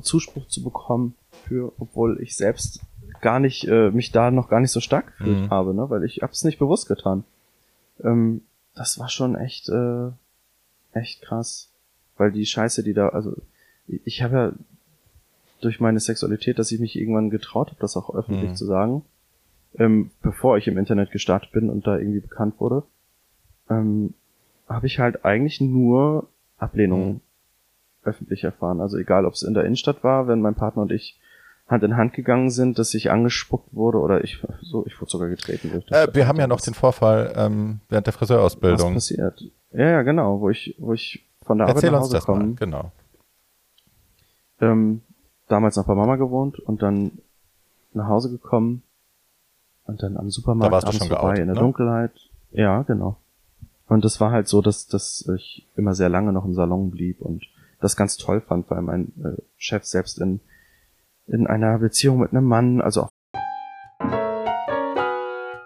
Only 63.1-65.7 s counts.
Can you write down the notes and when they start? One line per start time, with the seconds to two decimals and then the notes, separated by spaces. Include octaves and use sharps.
63.34 G5 G#5
64.00 F#2 B2
64.12 A3 A#4 C#5 E5
64.46 F5 F#5 A#5
64.68 C#4 A#4 C#5 D5
64.96 F#4 B4 F#5 G#5 D#6 F6